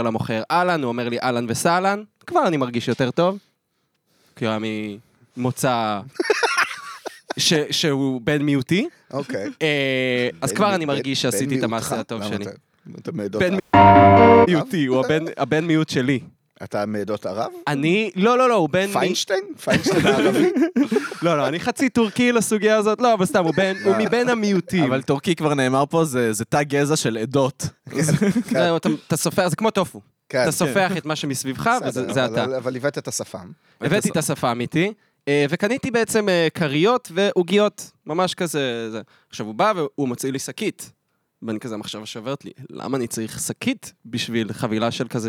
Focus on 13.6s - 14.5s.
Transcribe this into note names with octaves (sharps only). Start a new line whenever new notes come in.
G2 F5 A#5
G2
A#3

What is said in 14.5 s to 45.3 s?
מיעוטי, הוא הבן- מיעוט שלי. אתה מעדות ערב? אני, לא, לא, לא, הוא בן... פיינשטיין? פיינשטיין הערבי? לא, לא, אני חצי טורקי לסוגיה הזאת, לא, אבל סתם, הוא בן- הוא מבין המיעוטים. אבל טורקי כבר נאמר פה, זה זה תא גזע של עדות. זה, אתה- אתה סופח, זה כמו טופו. כן, אתה כן. סופח את מה שמסביבך, וזה אתה. אבל הבאת את השפם. הבאתי את השפם איתי, וקניתי בעצם אה, כריות ועוגיות, ממש כזה. זה. עכשיו הוא בא והוא מוציא לי שקית. ואני כזה, המחשבה שוברת לי, למה אני צריך שקית בשביל חבילה של כזה